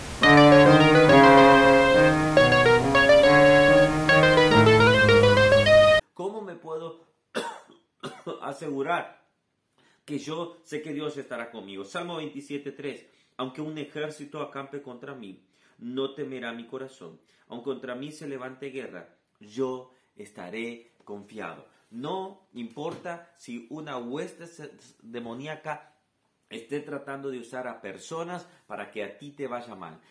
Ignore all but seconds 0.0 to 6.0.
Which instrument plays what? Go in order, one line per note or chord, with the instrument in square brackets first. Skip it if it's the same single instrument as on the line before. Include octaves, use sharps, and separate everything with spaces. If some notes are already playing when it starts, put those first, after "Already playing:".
[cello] D3 [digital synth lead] D#5
[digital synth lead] D5
C#5
[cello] D#3 [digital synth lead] C5
[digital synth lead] A#4
B4
[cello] C#3 [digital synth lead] C#5
[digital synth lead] C5
C5
[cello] D#3
[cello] B2 [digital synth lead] C#5
[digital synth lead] C#5
A#4
[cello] C#3
[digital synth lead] C#5
D5
[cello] D3 [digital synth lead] C#5
[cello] D#3
[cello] D#3 [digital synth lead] C#5
[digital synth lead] C5
B4
[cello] A2 [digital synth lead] A#4
[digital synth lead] A4
A#4
B4
[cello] G#2 [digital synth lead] C5
[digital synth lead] A#4
B4
C5
C#5
D#5